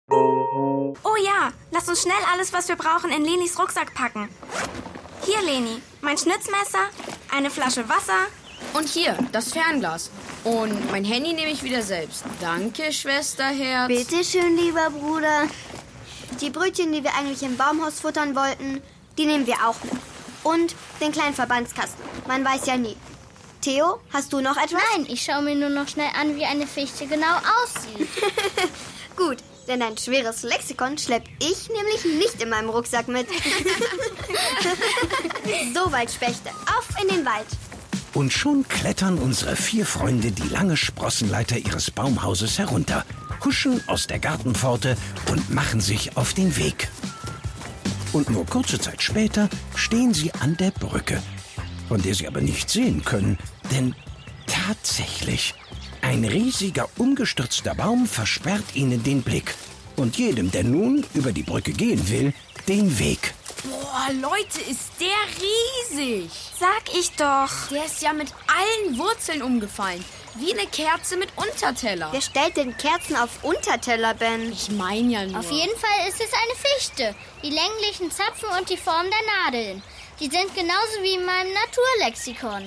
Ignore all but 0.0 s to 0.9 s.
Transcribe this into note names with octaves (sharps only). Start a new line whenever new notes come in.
C3 G#4 A4 C5 A#5
C#3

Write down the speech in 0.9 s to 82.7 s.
Oh ja, lass uns schnell alles, was wir brauchen, in Lenis Rucksack packen. Hier, Leni, mein Schnitzmesser, eine Flasche Wasser. Und hier, das Fernglas. Und mein Handy nehme ich wieder selbst. Danke, Schwesterherz. Bitte schön, lieber Bruder. Die Brötchen, die wir eigentlich im Baumhaus futtern wollten, die nehmen wir auch mit. Und den kleinen Verbandskasten. Man weiß ja nie. Theo, hast du noch etwas? Nein, ich schaue mir nur noch schnell an, wie eine Fichte genau aussieht. Gut, denn ein schweres Lexikon schlepp ich nämlich nicht in meinem Rucksack mit. so, Waldspechte, auf in den Wald. Und schon klettern unsere vier Freunde die lange Sprossenleiter ihres Baumhauses herunter, huschen aus der Gartenpforte und machen sich auf den Weg. Und nur kurze Zeit später stehen sie an der Brücke, von der sie aber nicht sehen können, denn tatsächlich, ein riesiger umgestürzter Baum versperrt ihnen den Blick und jedem, der nun über die Brücke gehen will, den Weg. Boah, Leute, ist der riesig. Sag ich doch. Der ist ja mit allen Wurzeln umgefallen. Wie eine Kerze mit Unterteller. Wer stellt denn Kerzen auf Unterteller, Ben? Ich meine ja nur. Auf jeden Fall ist es eine Fichte. Die länglichen Zapfen und die Form der Nadeln. Die sind genauso wie in meinem Naturlexikon.